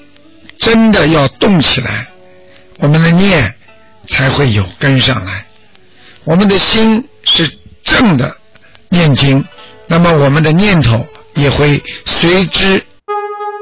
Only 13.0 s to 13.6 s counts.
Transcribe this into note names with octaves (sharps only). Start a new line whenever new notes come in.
G#4
G#4